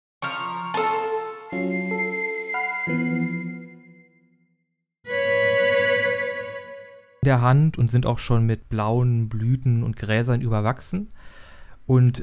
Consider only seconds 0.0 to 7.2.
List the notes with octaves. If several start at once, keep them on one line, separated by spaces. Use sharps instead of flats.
F3 A#5 C#6 F6
F4 A4 A5
F#3 C#4 F4 C7
A4
F#5 B5 F6
E3 F3 B3
B4 C#5